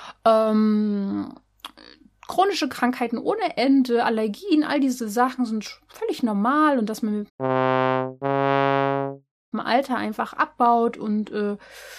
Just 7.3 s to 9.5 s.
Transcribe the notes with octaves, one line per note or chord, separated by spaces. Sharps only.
C3
C#3